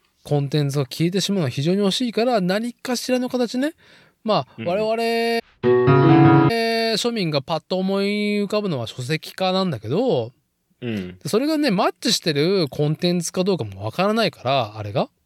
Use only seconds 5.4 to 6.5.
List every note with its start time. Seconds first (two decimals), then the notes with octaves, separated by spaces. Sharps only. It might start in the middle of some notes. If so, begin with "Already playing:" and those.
5.64 B2 F#4
5.87 C#3
6.02 E3
6.09 D3 E4
6.25 C#3